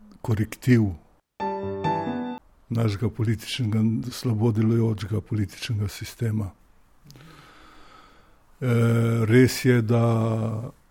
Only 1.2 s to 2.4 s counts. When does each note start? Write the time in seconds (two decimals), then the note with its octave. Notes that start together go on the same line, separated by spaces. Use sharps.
1.40 G3 A5
1.63 G2
1.84 E3 A5
2.07 B3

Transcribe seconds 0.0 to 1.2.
korektiv